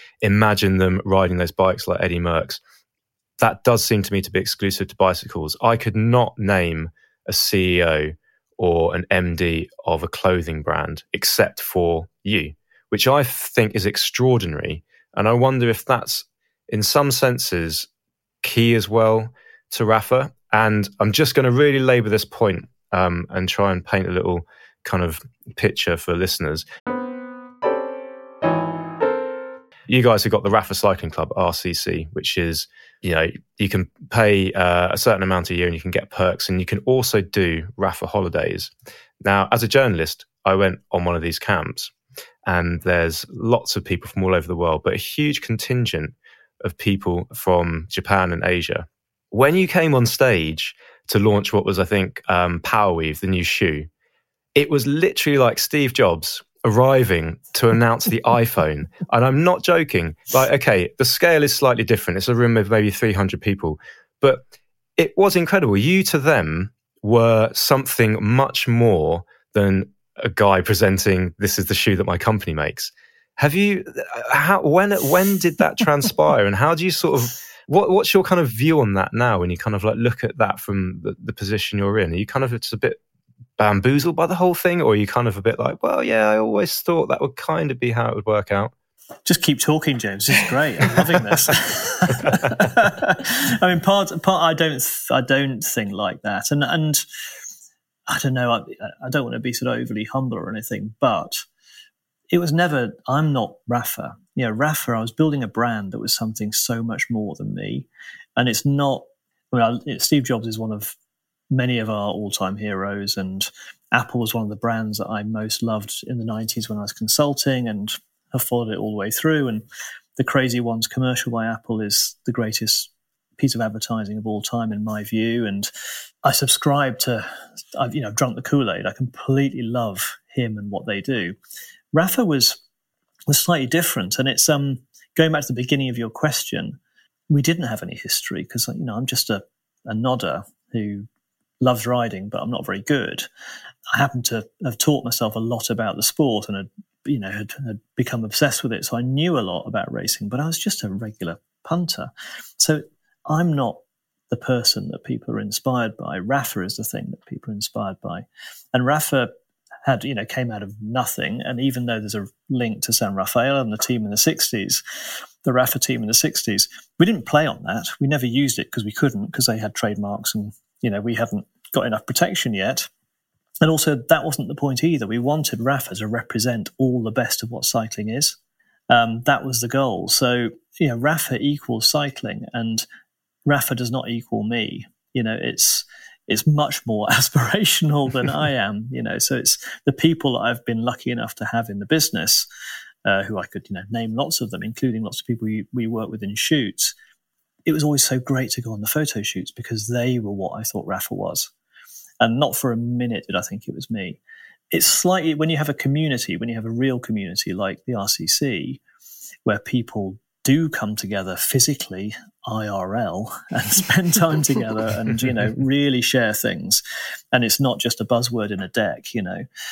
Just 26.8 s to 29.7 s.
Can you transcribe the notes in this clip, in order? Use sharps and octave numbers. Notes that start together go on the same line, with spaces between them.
B3 C4
C4 C#4 G4 A4 D5 B5
G#1 E3 C#5 D#5
C4 A4 A#4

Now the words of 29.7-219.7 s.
You guys have got the Rapha Cycling Club, RCC, which is, you know, you can pay uh, a certain amount a year and you can get perks and you can also do Rapha holidays. Now, as a journalist, I went on one of these camps and there's lots of people from all over the world, but a huge contingent of people from Japan and Asia. When you came on stage to launch what was, I think, um, Powerweave, the new shoe, it was literally like Steve Jobs arriving to announce the iPhone. And I'm not joking. Like, okay, the scale is slightly different. It's a room of maybe 300 people, but it was incredible. You to them were something much more than a guy presenting this is the shoe that my company makes. Have you uh, how when when did that transpire and how do you sort of what what's your kind of view on that now when you kind of like look at that from the, the position you're in? Are you kind of just a bit bamboozled by the whole thing or are you kind of a bit like, well, yeah, I always thought that would kind of be how it would work out? Just keep talking, James. This is great. I'm loving this. I mean, part part I don't I don't think like that, and and I don't know. I, I don't want to be sort of overly humble or anything, but it was never, I'm not Rapha. You know, Rapha, I was building a brand that was something so much more than me. And it's not, I mean, Steve Jobs is one of many of our all time heroes. And Apple was one of the brands that I most loved in the 90s when I was consulting and have followed it all the way through. And the Crazy Ones commercial by Apple is the greatest piece of advertising of all time, in my view. And I subscribe to, I've you know drunk the Kool Aid. I completely love him and what they do. Rapha was was slightly different, and it's um going back to the beginning of your question. We didn't have any history because you know I'm just a, a nodder who loves riding, but I'm not very good. I happen to have taught myself a lot about the sport and had you know had, had become obsessed with it, so I knew a lot about racing, but I was just a regular punter. So I'm not the person that people are inspired by. Rapha is the thing that people are inspired by. And Rapha had, you know, came out of nothing. And even though there's a link to San Rafael and the team in the 60s, the Rapha team in the 60s, we didn't play on that. We never used it because we couldn't because they had trademarks and, you know, we hadn't got enough protection yet. And also, that wasn't the point either. We wanted Rapha to represent all the best of what cycling is. Um, that was the goal. So, know, Rapha equals cycling. And Rapha does not equal me. You know, it's it's much more aspirational than I am. You know, so it's the people that I've been lucky enough to have in the business, uh, who I could you know name lots of them, including lots of people we, we work with in shoots. It was always so great to go on the photo shoots because they were what I thought Rapha was, and not for a minute did I think it was me. It's slightly when you have a community, when you have a real community like the RCC, where people do come together physically IRL and spend time together and you know really share things. And it's not just a buzzword in a deck you know.